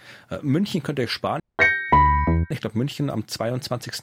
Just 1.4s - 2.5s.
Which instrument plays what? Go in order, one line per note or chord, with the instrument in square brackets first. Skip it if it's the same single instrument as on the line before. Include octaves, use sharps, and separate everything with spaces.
[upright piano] G6 A#6 C#7
[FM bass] D2 [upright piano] B5
[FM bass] E2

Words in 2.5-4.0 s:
Ich glaube, München am 22.